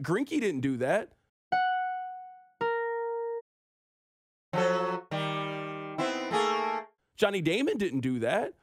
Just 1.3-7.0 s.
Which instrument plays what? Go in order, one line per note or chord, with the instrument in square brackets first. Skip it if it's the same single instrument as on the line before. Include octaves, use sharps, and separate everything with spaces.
[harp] F#5
A#4
[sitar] F3 F#3 A4
D#3 G3
B3 C4 E4
A3 A#3 G#4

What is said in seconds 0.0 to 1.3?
Greinke didn't do that.